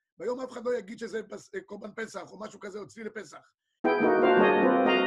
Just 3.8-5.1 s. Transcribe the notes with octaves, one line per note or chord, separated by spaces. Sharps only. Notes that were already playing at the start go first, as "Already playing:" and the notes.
B3 E4 G#4 G5
A3 A#3 D#4 F#4
D4 F4 F#4 C5 F5
G3 A#3 D4 G#4 C#5 D#5
C4 F4 G4 B4
A3 F#4 D#5 F5 A#5